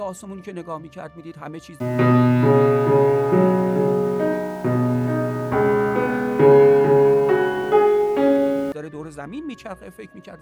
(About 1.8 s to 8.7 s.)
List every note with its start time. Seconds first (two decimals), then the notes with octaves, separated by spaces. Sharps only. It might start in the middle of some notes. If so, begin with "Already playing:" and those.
Already playing: B2
1.99 B2
2.43 C#3
2.87 C#3
3.32 F#3
3.76 C#3
4.19 D#4
4.64 B2
5.07 D#4
5.52 C#2
5.95 B3
6.39 C#3
6.84 C#3
7.29 F#4
7.72 G#4
8.17 C#4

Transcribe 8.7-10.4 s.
داره دور زمین میچرخه فکر می‌کرد